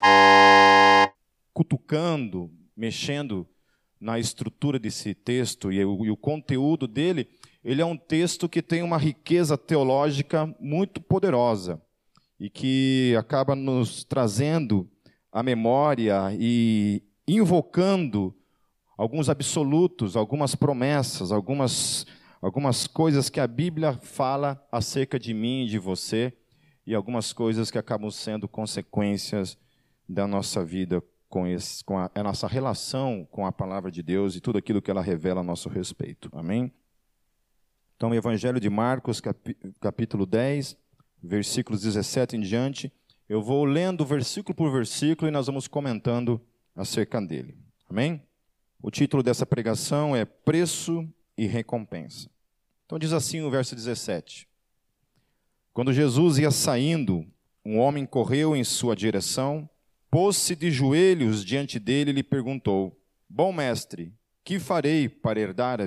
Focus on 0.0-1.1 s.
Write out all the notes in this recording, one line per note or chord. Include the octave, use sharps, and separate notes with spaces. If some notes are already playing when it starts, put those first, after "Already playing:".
G2 G#5 A#5 C6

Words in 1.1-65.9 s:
cutucando, mexendo na estrutura desse texto e o, e o conteúdo dele, ele é um texto que tem uma riqueza teológica muito poderosa e que acaba nos trazendo a memória e invocando alguns absolutos, algumas promessas, algumas, algumas coisas que a Bíblia fala acerca de mim e de você, e algumas coisas que acabam sendo consequências da nossa vida com, esse, com a, a nossa relação com a palavra de Deus e tudo aquilo que ela revela a nosso respeito. Amém? Então, Evangelho de Marcos, capítulo 10, versículos 17 em diante. Eu vou lendo versículo por versículo e nós vamos comentando acerca dele. Amém? O título dessa pregação é Preço e Recompensa. Então diz assim o verso 17: Quando Jesus ia saindo, um homem correu em sua direção, pôs-se de joelhos diante dele e lhe perguntou: Bom mestre, que farei para herdar a